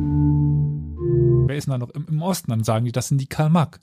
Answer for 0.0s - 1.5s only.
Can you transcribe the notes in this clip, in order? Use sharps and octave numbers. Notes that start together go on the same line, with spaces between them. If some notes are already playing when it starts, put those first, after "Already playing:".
Already playing: D#2 D3 D4
D2 C3 D#3 F4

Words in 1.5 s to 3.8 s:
wer ist denn da noch im, im Osten? Dann sagen die, das sind die Kalmak,